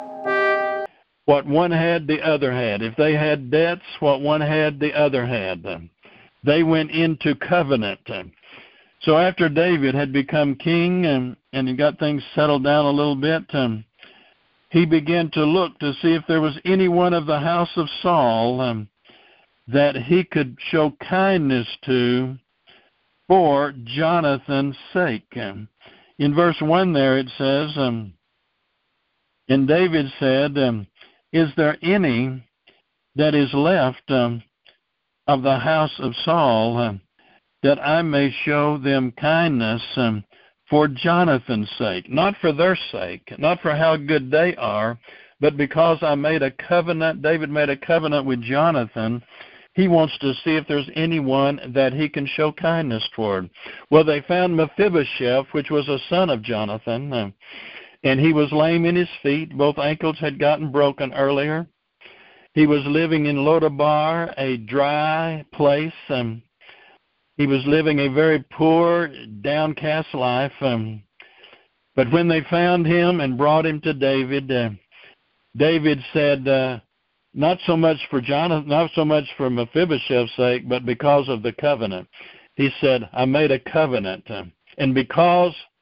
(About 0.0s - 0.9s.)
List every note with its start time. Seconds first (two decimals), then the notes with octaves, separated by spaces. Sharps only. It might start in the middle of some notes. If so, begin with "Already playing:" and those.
Already playing: D#5 G5 G#5
0.25 G4 D#5 G5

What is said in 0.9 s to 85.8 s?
what one had, the other had. If they had debts, what one had, the other had. Um, they went into covenant. Um, so after David had become king and, and he got things settled down a little bit, um, he began to look to see if there was anyone of the house of Saul um, that he could show kindness to for Jonathan's sake. Um, in verse 1 there it says, um, And David said, um, Is there any that is left um, of the house of Saul uh, that I may show them kindness um, for Jonathan's sake? Not for their sake, not for how good they are, but because I made a covenant, David made a covenant with Jonathan he wants to see if there's anyone that he can show kindness toward. Well, they found Mephibosheth, which was a son of Jonathan, uh, and he was lame in his feet. Both ankles had gotten broken earlier. He was living in Lodabar, a dry place. Um, he was living a very poor, downcast life. Um, but when they found him and brought him to David, uh, David said, uh, not so much for Jonathan, not so much for Mephibosheth's sake, but because of the covenant. He said, I made a covenant. And because